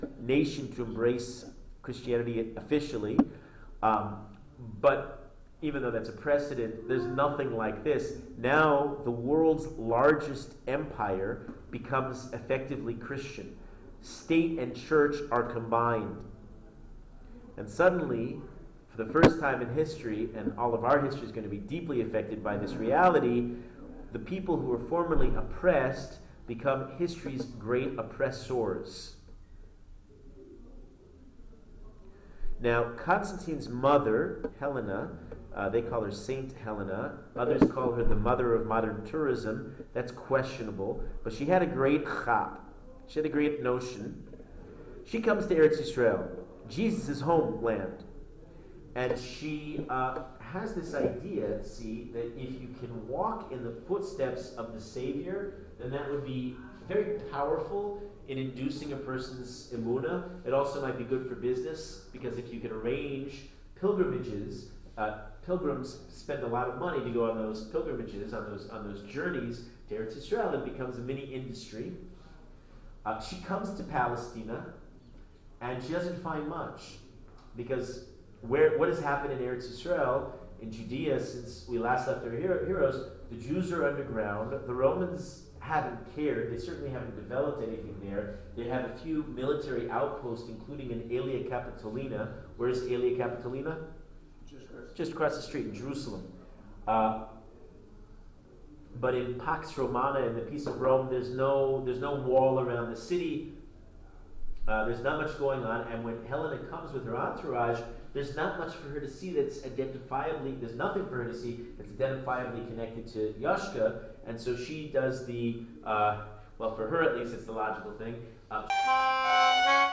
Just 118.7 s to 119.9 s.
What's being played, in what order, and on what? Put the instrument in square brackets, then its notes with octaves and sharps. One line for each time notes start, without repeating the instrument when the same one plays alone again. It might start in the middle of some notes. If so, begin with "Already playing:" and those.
Already playing: [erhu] G5
[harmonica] C4
[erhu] F#5
[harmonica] C#4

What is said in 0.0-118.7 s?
nation to embrace Christianity officially. Um, but even though that's a precedent, there's nothing like this. Now, the world's largest empire becomes effectively Christian. State and church are combined. And suddenly, for the first time in history, and all of our history is going to be deeply affected by this reality, the people who were formerly oppressed become history's great oppressors. Now, Constantine's mother, Helena, uh, they call her Saint Helena. Others call her the mother of modern tourism. That's questionable. But she had a great chap. She had a great notion. She comes to Eretz Yisrael, Jesus' homeland. And she uh, has this idea, see, that if you can walk in the footsteps of the Savior, then that would be very powerful in inducing a person's emuna. It also might be good for business because if you can arrange pilgrimages, uh, pilgrims spend a lot of money to go on those pilgrimages, on those on those journeys to Eretz Yisrael. It becomes a mini industry. Uh, she comes to Palestina, and she doesn't find much because where what has happened in Eretz Yisrael in Judea since we last left our heroes, the Jews are underground. The Romans haven't cared. They certainly haven't developed anything there. They have a few military outposts, including in Aelia Capitolina. Where's Aelia Capitolina? Just across. Just across the street in Jerusalem. Uh, but in Pax Romana, in the Peace of Rome, there's no there's no wall around the city. Uh, there's not much going on, and when Helena comes with her entourage, there's not much for her to see that's identifiably, there's nothing for her to see that's identifiably connected to Yashka, and so she does the, uh, well, for her at least, it's the logical thing. Uh,